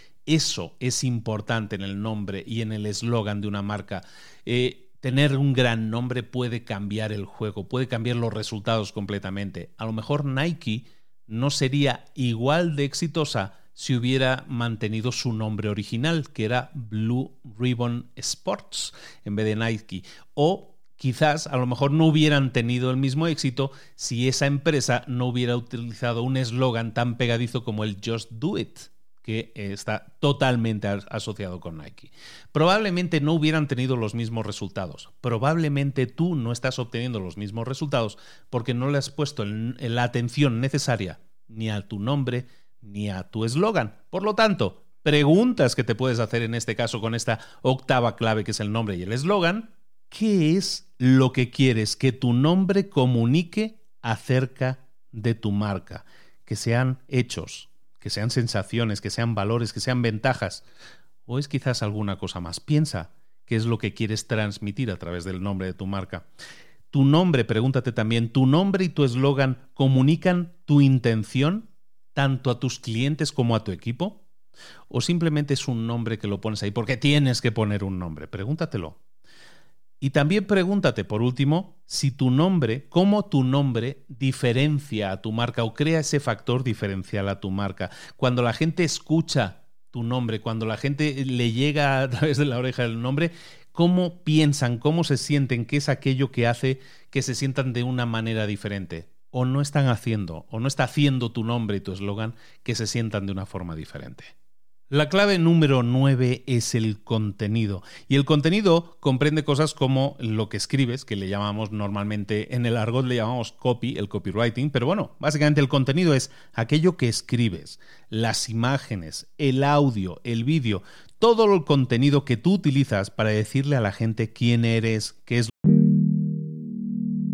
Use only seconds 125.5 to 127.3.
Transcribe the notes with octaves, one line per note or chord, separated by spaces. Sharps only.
D#3 G3 A#3